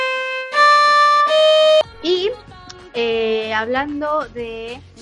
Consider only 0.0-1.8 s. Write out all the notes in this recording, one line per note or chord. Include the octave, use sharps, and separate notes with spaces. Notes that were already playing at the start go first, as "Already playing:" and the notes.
Already playing: C5
D5
D#5